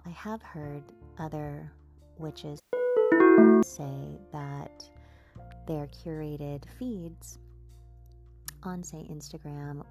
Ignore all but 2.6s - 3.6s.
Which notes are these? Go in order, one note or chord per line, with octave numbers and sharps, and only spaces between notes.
B4
A4
E4
F#4
A3